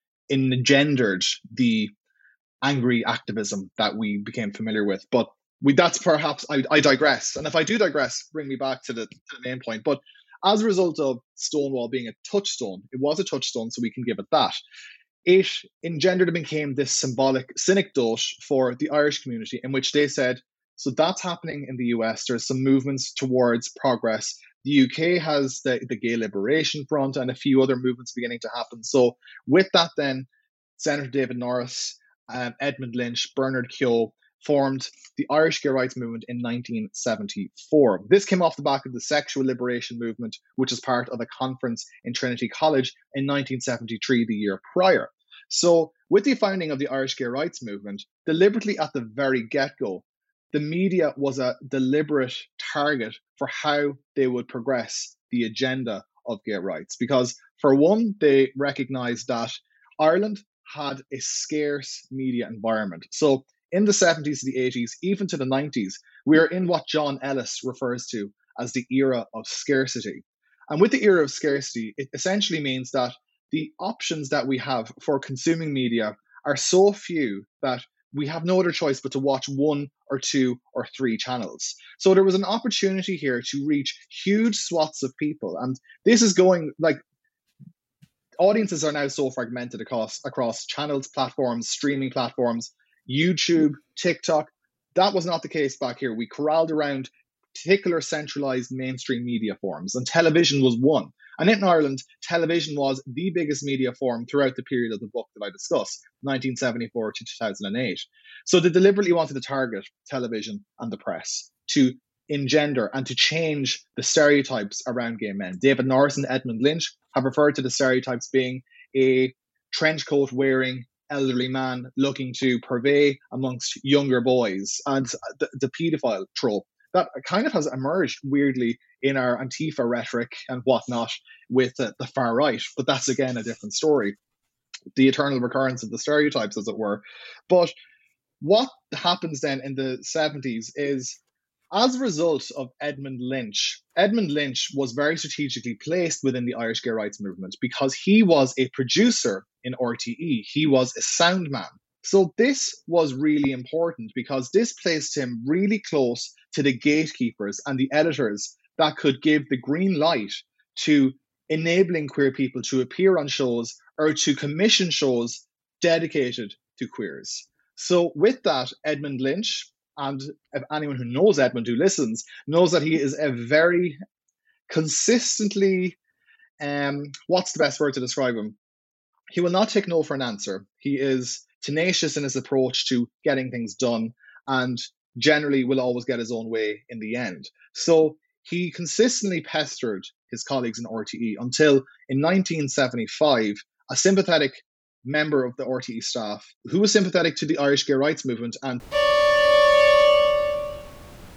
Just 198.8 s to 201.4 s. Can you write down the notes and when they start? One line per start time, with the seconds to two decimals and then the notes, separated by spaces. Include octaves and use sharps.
198.93 C#5 D5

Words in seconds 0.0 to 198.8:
engendered the angry activism that we became familiar with. But we that's perhaps I, I digress. And if I do digress, bring me back to the, to the main point. But as a result of Stonewall being a touchstone, it was a touchstone, so we can give it that. It engendered and became this symbolic synecdoche for the Irish community, in which they said, so that's happening in the US. There's some movements towards progress. The UK has the, the Gay Liberation Front and a few other movements beginning to happen. So, with that, then, Senator David Norris, um, Edmund Lynch, Bernard Keogh, formed the Irish gay rights movement in 1974. This came off the back of the sexual liberation movement, which is part of a conference in Trinity College in 1973, the year prior. So, with the founding of the Irish gay rights movement, deliberately at the very get go, the media was a deliberate target for how they would progress the agenda of gay rights. Because, for one, they recognized that Ireland had a scarce media environment. So, in the 70s to the 80s, even to the 90s, we are in what John Ellis refers to as the era of scarcity. And with the era of scarcity, it essentially means that the options that we have for consuming media are so few that we have no other choice but to watch one or two or three channels. So there was an opportunity here to reach huge swaths of people. And this is going like audiences are now so fragmented across across channels, platforms, streaming platforms YouTube, TikTok. That was not the case back here. We corralled around particular centralized mainstream media forms, and television was one. And in Ireland, television was the biggest media form throughout the period of the book that I discuss, 1974 to 2008. So they deliberately wanted to target television and the press to engender and to change the stereotypes around gay men. David Norris and Edmund Lynch have referred to the stereotypes being a trench coat wearing elderly man looking to purvey amongst younger boys and the, the paedophile trope that kind of has emerged weirdly in our Antifa rhetoric and whatnot with uh, the far right. But that's again a different story. The eternal recurrence of the stereotypes, as it were. But what happens then in the 70s is as a result of Edmund Lynch, Edmund Lynch was very strategically placed within the Irish gay rights movement because he was a producer in RTE. He was a sound man. So this was really important because this placed him really close to the gatekeepers and the editors that could give the green light to enabling queer people to appear on shows or to commission shows dedicated to queers. So with that, Edmund Lynch and if anyone who knows Edmund who listens knows that he is a very consistently um what's the best word to describe him he will not take no for an answer he is tenacious in his approach to getting things done and generally will always get his own way in the end so he consistently pestered his colleagues in RTE until in 1975 a sympathetic member of the RTE staff, who was sympathetic to the Irish gay rights movement and